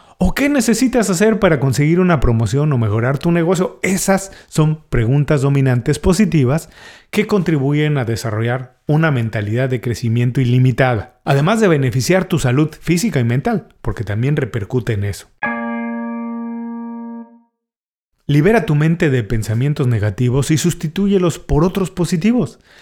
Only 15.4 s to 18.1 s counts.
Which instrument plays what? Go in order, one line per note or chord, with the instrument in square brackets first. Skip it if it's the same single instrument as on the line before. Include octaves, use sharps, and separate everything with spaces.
[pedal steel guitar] A#3 D5 G#5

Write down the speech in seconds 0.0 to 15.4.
¿O qué necesitas hacer para conseguir una promoción o mejorar tu negocio? Esas son preguntas dominantes positivas que contribuyen a desarrollar una mentalidad de crecimiento ilimitada, además de beneficiar tu salud física y mental, porque también repercute en eso.